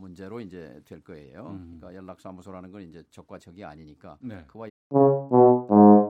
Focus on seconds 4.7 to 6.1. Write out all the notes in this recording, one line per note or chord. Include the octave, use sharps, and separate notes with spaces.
C#3
B2
G#2